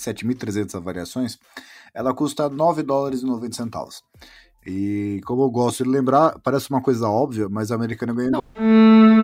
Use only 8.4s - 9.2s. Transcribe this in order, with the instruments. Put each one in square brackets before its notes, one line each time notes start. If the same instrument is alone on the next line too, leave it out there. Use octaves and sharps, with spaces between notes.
[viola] A3